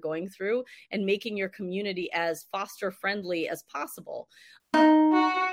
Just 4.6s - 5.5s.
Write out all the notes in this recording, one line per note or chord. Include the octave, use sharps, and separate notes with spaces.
D#4
F#4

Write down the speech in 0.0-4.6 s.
going through and making your community as foster friendly as possible.